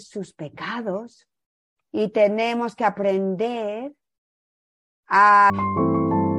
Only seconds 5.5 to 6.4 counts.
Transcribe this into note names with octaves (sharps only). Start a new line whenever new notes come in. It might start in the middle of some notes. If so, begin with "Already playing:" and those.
Already playing: G2 C#6
C6
E3 A3 C4 E4 C#6
C#6
G2 A5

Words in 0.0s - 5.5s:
sus pecados y tenemos que aprender a